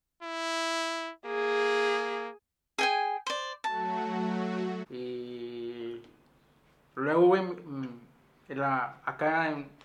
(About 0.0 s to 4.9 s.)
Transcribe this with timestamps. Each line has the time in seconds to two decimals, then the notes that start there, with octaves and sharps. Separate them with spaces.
0.23 E4
1.26 A#3 G#4
2.78 G#4 G5 G#5
3.27 C5 D5
3.64 F#3 A3 F#4 A5